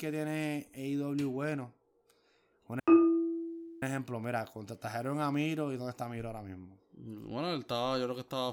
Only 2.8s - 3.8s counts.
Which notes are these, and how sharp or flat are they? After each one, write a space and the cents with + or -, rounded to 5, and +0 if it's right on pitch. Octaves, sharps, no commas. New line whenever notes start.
E4 +15